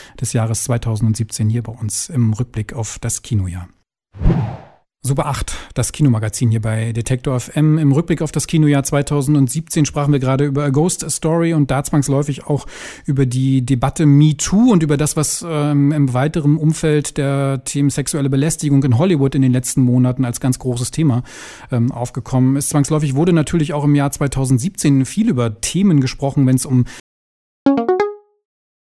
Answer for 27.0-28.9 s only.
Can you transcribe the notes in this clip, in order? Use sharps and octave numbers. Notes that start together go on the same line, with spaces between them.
C#4
A#3
F#4
G#4